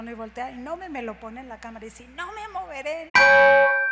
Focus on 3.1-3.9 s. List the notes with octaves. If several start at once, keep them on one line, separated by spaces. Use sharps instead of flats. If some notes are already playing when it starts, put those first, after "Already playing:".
C#5 G#5 B5 G6 D7